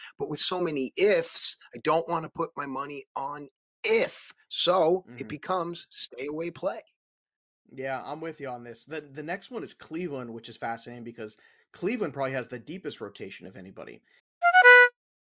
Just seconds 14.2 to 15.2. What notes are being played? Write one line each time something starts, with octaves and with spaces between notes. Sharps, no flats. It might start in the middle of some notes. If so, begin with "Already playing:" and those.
F5
F#5
B4